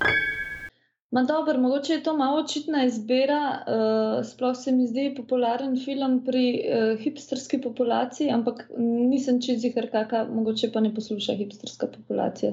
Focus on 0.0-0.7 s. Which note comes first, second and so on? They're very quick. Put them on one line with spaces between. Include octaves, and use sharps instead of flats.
G6 G#6 C#7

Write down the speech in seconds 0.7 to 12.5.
Ma dobro, mogoče je to malo očitna izbira, uh, sploh se mi zdi popularen film pri uh, hipsterski populaciji, ampak nisem čez jih, kakšna, mogoče pa ne posluša hipsterska populacija,